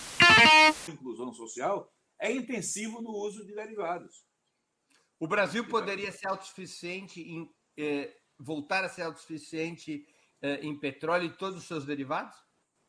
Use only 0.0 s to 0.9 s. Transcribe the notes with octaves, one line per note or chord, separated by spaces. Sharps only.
F4
A4
A#3
D#4